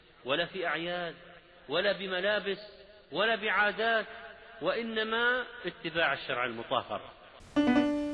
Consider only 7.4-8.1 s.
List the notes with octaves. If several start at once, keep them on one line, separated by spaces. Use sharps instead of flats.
D4
B3
D4